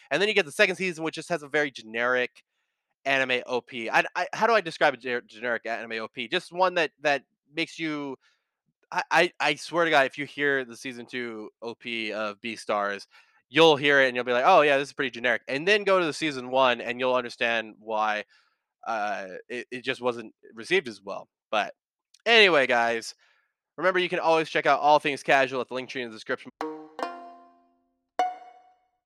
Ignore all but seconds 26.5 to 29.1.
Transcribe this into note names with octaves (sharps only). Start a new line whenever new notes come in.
D#3
C4 F4
F5 F#5